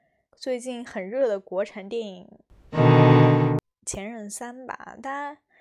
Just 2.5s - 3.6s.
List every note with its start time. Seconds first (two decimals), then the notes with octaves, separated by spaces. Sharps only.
2.74 B2 D3 D#3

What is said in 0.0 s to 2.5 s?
最近很热的国产电影